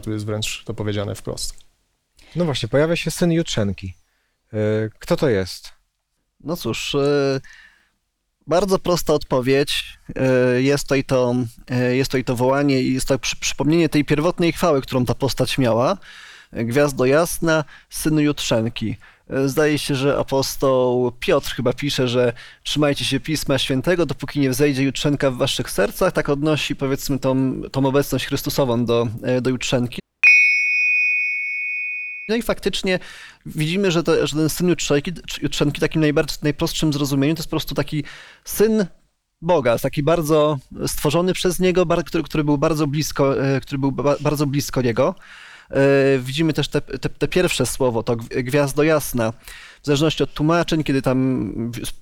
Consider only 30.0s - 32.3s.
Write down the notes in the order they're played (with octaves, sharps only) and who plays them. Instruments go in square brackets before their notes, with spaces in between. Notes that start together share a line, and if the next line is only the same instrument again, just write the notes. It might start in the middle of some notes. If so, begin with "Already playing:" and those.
[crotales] C#7 D#7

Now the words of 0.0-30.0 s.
Tu jest wręcz to powiedziane wprost. No właśnie, pojawia się syn Jutrzenki. E, Kto to jest? No cóż, e, bardzo prosta odpowiedź. E, Jest to i to, e, jest to, i to wołanie i jest to przy, przypomnienie tej pierwotnej chwały, którą ta postać miała. E, Gwiazdo jasna, synu Jutrzenki. Zdaje się, że apostoł Piotr chyba pisze, że trzymajcie się Pisma Świętego, dopóki nie wzejdzie Jutrzenka w waszych sercach. Tak odnosi powiedzmy tą, tą obecność Chrystusową do, do Jutrzenki.